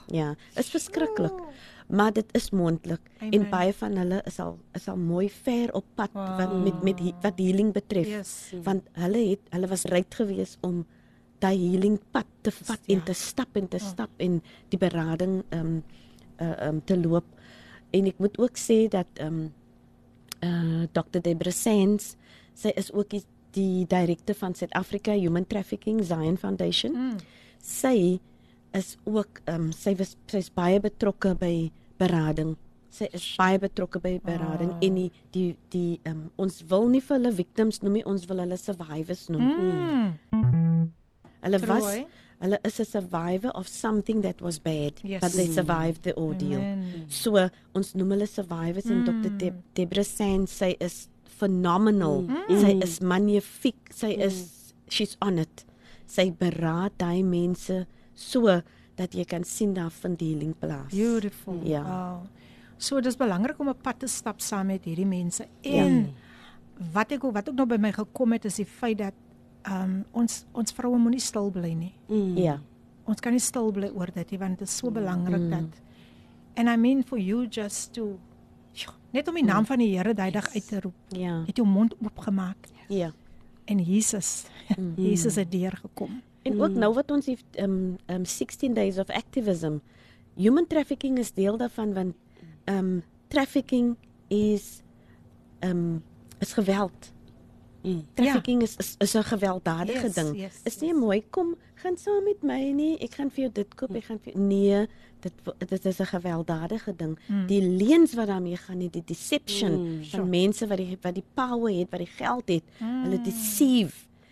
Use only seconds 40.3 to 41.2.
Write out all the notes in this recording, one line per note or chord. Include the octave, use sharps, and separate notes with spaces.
A3
B2
E3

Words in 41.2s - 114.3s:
Hulle True, was hulle is 'n survivor of something that was bad, Yes. but they survived the ordeal. Amen. So ons noem hulle survivors en Dr. De Debra Sands sy is phenomenal. Sy is magnifiek. Sy is she's on it. Sy beraad daai mense so dat jy kan sien daar vind healing plaas. Beautiful. Ja. Wow. So dis belangrik om 'n pad te stap saam met hierdie mense. En ja. wat ek wat ook nog by my gekom het is die feit dat ehm um, ons ons vroue moenie stil bly nie. Mm. Ja. Ons kan nie stil bly oor dit nie want dit is so belangrik mm. dat and I mean for you just to Sjoe, net om die naam van die Here duidig uit te roep. Ja. Het jou mond oopgemaak Ja. en Jesus Jesus het deurgekom. En ook nou wat ons het um um 16 days of activism. Human trafficking is deel daarvan want um trafficking is um is geweld. Mm. Trafficking is is, is 'n gewelddadige Yes, ding. yes, is nie mooi kom gaan saam met my nie. Ek gaan vir jou dit koop, ek gaan vir nee, dit dit is 'n gewelddadige ding. Mm. Die leuns wat daarmee gaan, nie, die deception Mm, van mense wat die wat die power het, wat die geld het. Hulle deceive